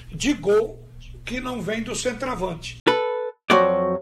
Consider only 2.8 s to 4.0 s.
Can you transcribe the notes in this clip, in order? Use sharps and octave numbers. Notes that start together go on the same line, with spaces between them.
A4 B4
F2 F#3 F#4 C5 D5